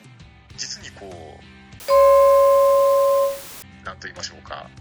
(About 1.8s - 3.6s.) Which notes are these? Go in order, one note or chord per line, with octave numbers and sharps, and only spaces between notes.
C#5 C6